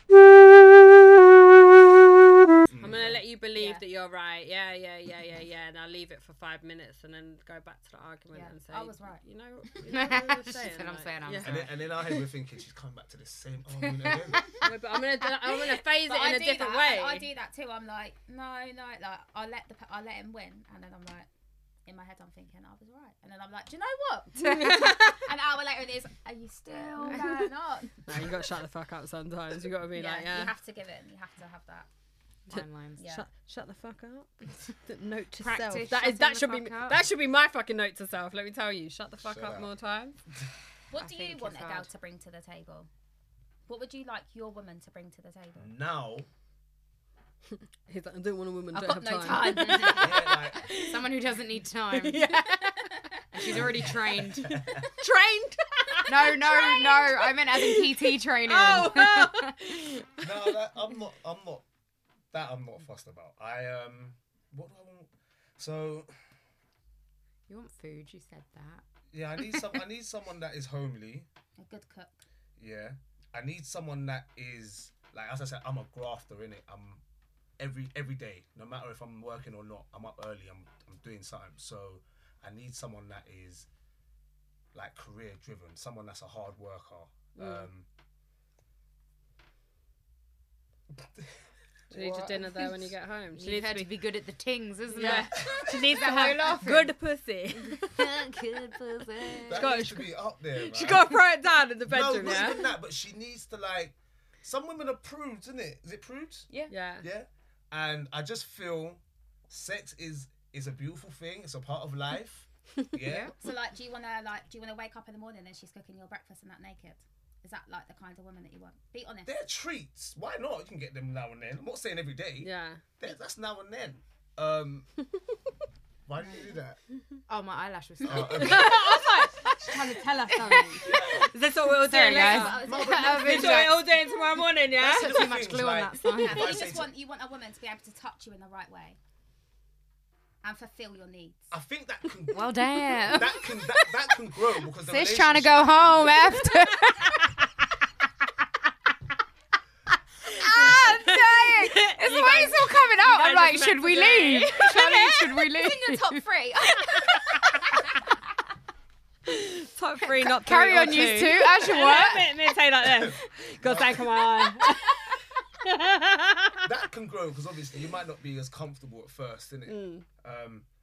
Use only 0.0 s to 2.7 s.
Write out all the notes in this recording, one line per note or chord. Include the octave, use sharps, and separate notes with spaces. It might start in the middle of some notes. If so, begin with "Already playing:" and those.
G4
F#4
E4